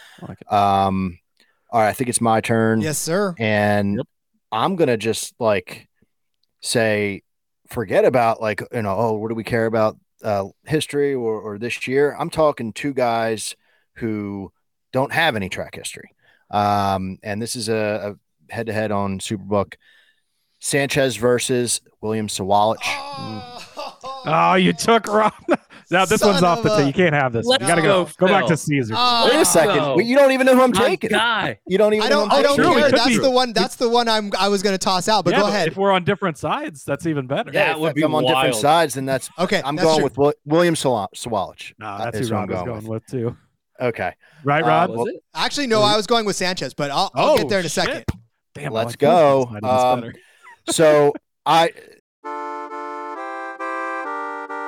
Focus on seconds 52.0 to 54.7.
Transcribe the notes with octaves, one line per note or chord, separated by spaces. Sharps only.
D4 F4 A4
D4 F4 A4
E4 G4 C5 G5
E4 G4 C5 G5
D4 G4 A#4
D4 G4 A#4